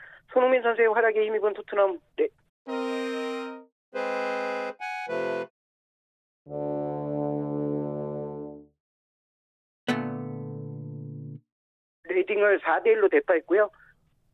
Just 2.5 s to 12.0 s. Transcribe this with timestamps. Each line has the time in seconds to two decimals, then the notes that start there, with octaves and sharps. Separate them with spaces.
2.67 C4 A#4 D#5
3.94 G#3 C4 G#4 B4 C5
4.80 F#5 G#5
5.08 C3 F3 A3 B4
6.48 D2 D3
9.88 A#2 D3 A3 B3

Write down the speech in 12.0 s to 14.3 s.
딩을 4대 1로 대파했고요.